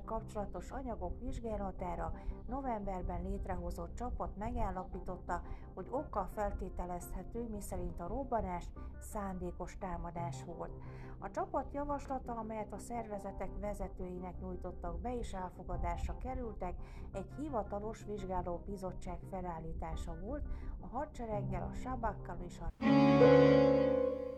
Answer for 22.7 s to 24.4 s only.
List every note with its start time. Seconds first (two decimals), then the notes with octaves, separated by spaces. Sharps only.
22.82 D2 D3 C#4
23.20 B4 C5 D5